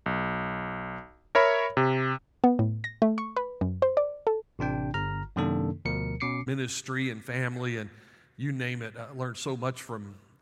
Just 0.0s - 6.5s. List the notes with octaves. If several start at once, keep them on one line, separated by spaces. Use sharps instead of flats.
B1
A#4 C#5 E5 B5
C3
B3
A2
A#6
A3
C#6
B4
F#2
C5
D5
A4
A1 C3 D4 G5
G1 A#5 F6
F#2 C3 D#3 A#3 D4 A4
D2 B2 F3 A#4 C#7
B2 C#4 D6 C7 C#7